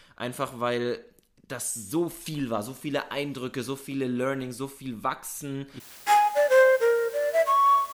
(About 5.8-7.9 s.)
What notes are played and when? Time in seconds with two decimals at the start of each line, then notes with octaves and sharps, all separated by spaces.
6.08 G#5
6.35 D5
6.50 C5
6.81 A#4
7.13 D5
7.33 E5
7.47 C#6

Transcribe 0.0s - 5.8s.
Einfach weil das so viel war, so viele Eindrücke, so viele Learning, so viel Wachsen,